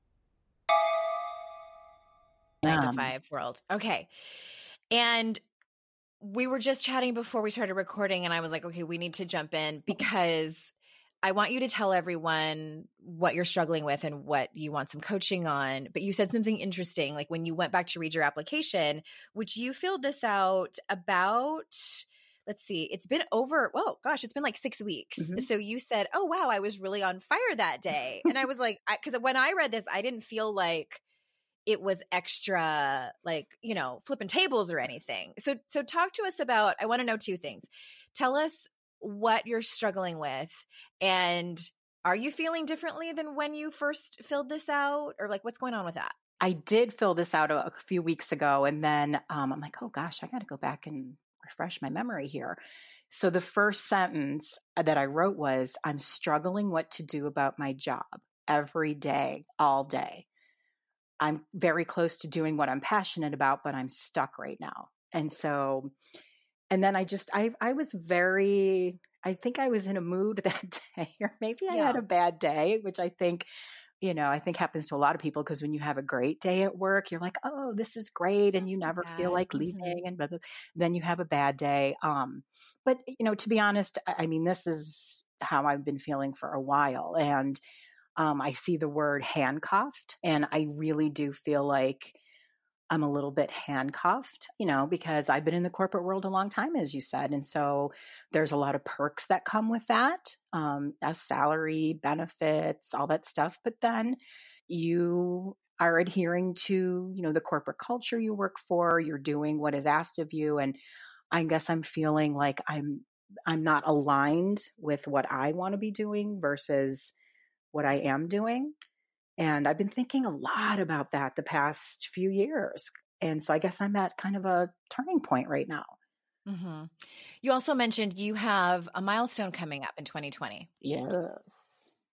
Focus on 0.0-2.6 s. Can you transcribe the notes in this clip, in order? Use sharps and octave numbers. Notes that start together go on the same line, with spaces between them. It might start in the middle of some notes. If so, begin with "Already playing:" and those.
E5 F5 G#5 D6 D#6 C#7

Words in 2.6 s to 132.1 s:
nine to five world. Okay. And we were just chatting before we started recording, and I was like, okay, we need to jump in because I want you to tell everyone what you're struggling with and what you want some coaching on. But you said something interesting. Like when you went back to read your application, which you filled this out about, let's see, it's been over, well, gosh, it's been like six weeks. Mm-hmm. So you said, oh, wow, I was really on fire that day. and I was like, because when I read this, I didn't feel like, it was extra like you know flipping tables or anything so so talk to us about i want to know two things tell us what you're struggling with and are you feeling differently than when you first filled this out or like what's going on with that? I did fill this out a, a few weeks ago and then um, i'm like oh gosh i got to go back and refresh my memory here. So the first sentence that i wrote was i'm struggling what to do about my job every day all day. I'm very close to doing what i'm passionate about but i'm stuck right now. And so and then I just I I was very I think I was in a mood that day or maybe I yeah. had a bad day which I think you know I think happens to a lot of people because when you have a great day at work you're like oh this is great and That's you never bad. feel like mm-hmm. leaving mm-hmm. and blah, blah. then you have a bad day um but you know to be honest I mean this is how I've been feeling for a while and um, I see the word handcuffed and I really do feel like I'm a little bit handcuffed, you know, because I've been in the corporate world a long time, as you said. And so there's a lot of perks that come with that, um, as salary, benefits, all that stuff. But then you are adhering to, you know, the corporate culture you work for, you're doing what is asked of you. And I guess I'm feeling like I'm, I'm not aligned with what I want to be doing versus what I am doing. And I've been thinking a lot about that the past few years. And so I guess I'm at kind of a turning point right now. Mm-hmm. You also mentioned you have a milestone coming up in 2020. Yes.